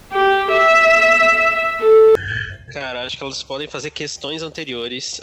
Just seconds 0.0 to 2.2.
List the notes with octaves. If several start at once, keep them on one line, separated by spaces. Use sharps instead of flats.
G4
E5
A4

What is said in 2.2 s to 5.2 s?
Cara, acho que elas podem fazer questões anteriores.